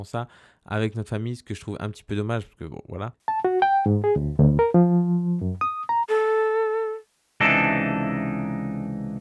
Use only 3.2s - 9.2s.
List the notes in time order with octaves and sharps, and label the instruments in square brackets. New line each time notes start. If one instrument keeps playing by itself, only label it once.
[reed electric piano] A5
F#4
G5
G#2
G#4
D2
D2
A#4
F3
F#2
D#6
A#5
[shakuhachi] A4
[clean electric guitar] C#2 C3 E3 D4 D#4 A4